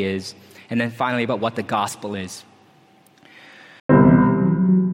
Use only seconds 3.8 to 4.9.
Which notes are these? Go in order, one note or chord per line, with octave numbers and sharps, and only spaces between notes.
C2 B2 D3 G3 C4
E3
F#3
E3
F#3
F#3